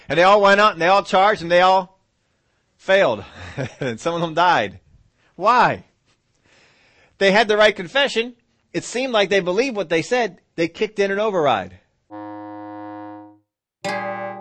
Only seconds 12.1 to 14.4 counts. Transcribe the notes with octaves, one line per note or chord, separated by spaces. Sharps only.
G#2
A#2 G3 G#4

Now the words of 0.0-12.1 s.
And they all went out and they all charged and they all failed. and some of them died. Why? They had the right confession. It seemed like they believed what they said. They kicked in an override.